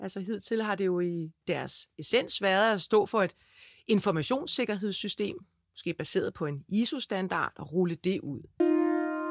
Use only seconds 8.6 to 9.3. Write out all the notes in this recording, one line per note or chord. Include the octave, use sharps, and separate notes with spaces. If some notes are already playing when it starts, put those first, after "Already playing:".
Already playing: D#4 F4